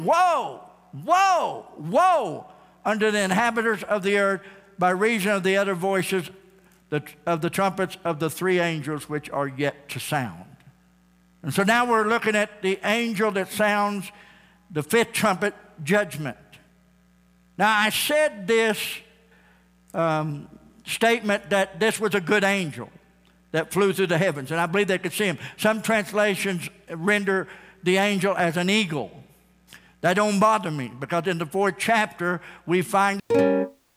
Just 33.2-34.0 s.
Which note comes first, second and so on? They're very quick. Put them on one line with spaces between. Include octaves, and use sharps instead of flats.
A#4 C#4 G3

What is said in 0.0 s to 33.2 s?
Woe, woe, woe, unto the inhabitants of the earth by reason of the other voices of the trumpets of the three angels which are yet to sound. And so now we're looking at the angel that sounds the fifth trumpet judgment. Now, I said this um, statement that this was a good angel that flew through the heavens, and I believe they could see him. Some translations render the angel as an eagle. That don't bother me because in the fourth chapter we find